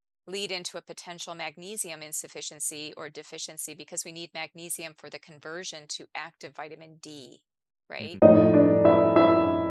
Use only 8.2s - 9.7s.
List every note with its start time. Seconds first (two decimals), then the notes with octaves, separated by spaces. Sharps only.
8.22 A2 F3 A3 D#4 D#5
8.54 D4 D5
8.85 E4 E5
9.16 E4 E5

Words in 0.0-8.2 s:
lead into a potential magnesium insufficiency or deficiency because we need magnesium for the conversion to active vitamin D, right?